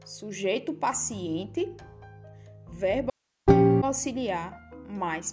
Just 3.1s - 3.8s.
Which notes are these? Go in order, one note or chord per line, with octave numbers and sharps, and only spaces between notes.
A#2 F3 C#4 G4